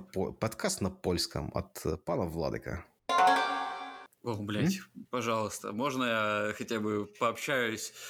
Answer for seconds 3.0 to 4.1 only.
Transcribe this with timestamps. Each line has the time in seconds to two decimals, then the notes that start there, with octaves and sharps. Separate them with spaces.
3.09 F4
3.18 F#3
3.27 C#4
3.36 G4